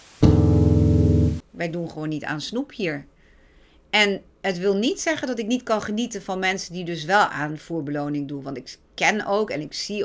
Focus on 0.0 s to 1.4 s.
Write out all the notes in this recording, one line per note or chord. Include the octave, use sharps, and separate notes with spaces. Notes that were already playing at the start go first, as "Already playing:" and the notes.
E2 G#2 D3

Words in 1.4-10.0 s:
wij doen gewoon niet aan snoep hier. En het wil niet zeggen dat ik niet kan genieten van mensen die dus wel aan voerbeloning doen. Want ik ken ook en ik zie